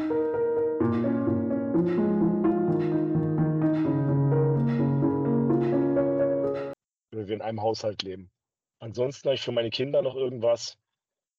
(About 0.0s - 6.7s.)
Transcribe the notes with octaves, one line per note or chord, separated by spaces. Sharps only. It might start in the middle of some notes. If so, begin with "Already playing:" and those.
Already playing: D#4
A#4
A#4
A#4
A#2
C#4
A#2
C#4
F3
G#3
F3
F4
D#3
D#4
D#3
D#3
D#4
C#3
C#3
A#4
A#3
C#3
C#3
A#3
F4
C#4
C#5
C#5
G#4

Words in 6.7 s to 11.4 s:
wenn wir in einem Haushalt leben. Ansonsten habe ich für meine Kinder noch irgendwas.